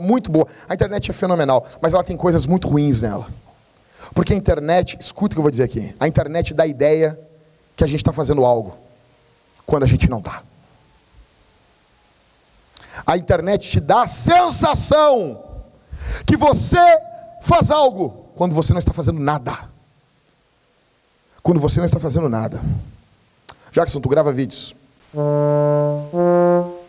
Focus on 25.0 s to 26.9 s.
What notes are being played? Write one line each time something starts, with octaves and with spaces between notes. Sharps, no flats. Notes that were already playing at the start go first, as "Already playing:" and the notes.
D3
F3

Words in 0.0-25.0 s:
muito boa? A internet é fenomenal, mas ela tem coisas muito ruins nela. Porque a internet, escuta o que eu vou dizer aqui, a internet dá a ideia que a gente está fazendo algo, quando a gente não está. A internet te dá a sensação que você faz algo, quando você não está fazendo nada quando você não está fazendo nada. Jackson, tu grava vídeos?